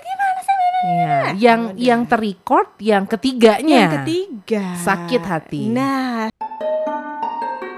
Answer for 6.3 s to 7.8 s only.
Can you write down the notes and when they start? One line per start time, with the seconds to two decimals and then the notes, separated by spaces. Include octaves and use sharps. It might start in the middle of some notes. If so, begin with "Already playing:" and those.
6.41 A5
6.61 D#5
6.86 D4
7.22 A#5
7.42 C5
7.62 F#4